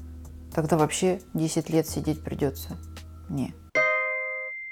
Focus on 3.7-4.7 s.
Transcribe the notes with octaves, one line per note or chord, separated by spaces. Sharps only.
C5 D#5 C7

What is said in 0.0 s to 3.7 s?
Тогда вообще 10 лет сидеть придется. Не,